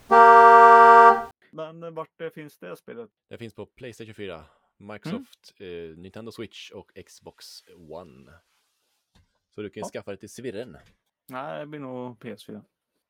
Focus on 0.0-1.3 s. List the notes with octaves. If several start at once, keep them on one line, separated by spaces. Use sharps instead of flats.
A#3 G4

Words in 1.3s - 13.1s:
Men eh, vart det finns det spelet? Det finns på Playstation 4, Microsoft, eh, Nintendo Switch och Xbox One. Så du kan ju Ja. skaffa det till svirren. Nej, det blir nog PS4.